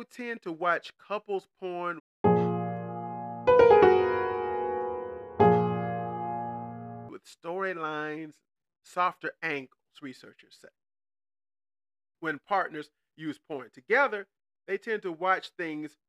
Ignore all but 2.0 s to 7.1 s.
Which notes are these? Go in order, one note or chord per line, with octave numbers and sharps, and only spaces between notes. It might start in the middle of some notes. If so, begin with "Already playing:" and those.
A#2 F3 G#4
B4
A#4
G#4
F#4
A#2 F3 G#4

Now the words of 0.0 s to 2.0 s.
tend to watch couples porn